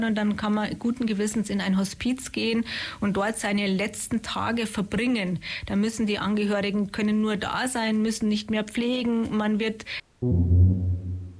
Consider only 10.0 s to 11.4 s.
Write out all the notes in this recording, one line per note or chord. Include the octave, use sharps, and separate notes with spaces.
B2
F2
F2
F#2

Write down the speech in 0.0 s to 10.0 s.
Und dann kann man guten Gewissens in ein Hospiz gehen und dort seine letzten Tage verbringen. Da müssen die Angehörigen können nur da sein, müssen nicht mehr pflegen. Man wird